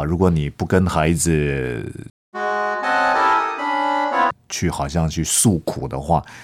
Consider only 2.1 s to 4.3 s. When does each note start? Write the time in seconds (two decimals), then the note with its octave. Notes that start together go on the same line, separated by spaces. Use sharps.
2.34 G#3 F#4
2.83 C4 C#4 D#5 F#5 G#5 A5
3.14 E4 G4 A4 A#4 G#5 A5
3.38 D#6
3.58 C#4 D4 B5
4.12 B3 C4 E4 F4 C#5